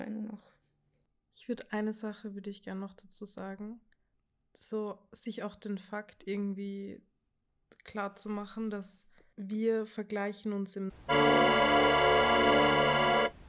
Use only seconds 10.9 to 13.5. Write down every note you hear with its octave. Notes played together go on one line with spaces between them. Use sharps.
D2 D3 A#3 C#5 F5 B5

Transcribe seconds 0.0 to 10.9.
Meinung nach. Ich würde eine Sache würde ich gerne noch dazu sagen. So sich auch den Fakt irgendwie klar zu machen, dass wir vergleichen uns im